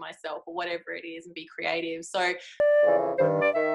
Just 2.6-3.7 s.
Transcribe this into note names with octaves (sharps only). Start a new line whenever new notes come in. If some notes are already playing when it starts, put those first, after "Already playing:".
Already playing: D5
F2 C#3 E3
G2 D#3 C5
D5
D#3 E5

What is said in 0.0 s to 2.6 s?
myself or whatever it is and be creative. So